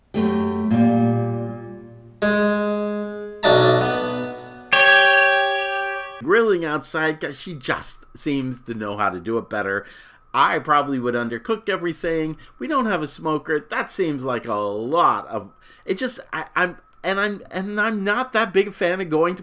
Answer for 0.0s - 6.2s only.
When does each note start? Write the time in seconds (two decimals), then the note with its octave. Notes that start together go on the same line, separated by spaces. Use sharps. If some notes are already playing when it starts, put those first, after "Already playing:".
0.14 F#2 A3 G4
0.70 A#2 G3
2.22 G#3
3.43 B1 D4 D#5 E5 A5 A#5
3.81 B3
4.73 G4 C#5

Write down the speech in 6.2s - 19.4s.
grilling outside because she just seems to know how to do it better. I probably would undercook everything. We don't have a smoker. That seems like a lot of. It just I, I'm and I'm and I'm not that big a fan of going to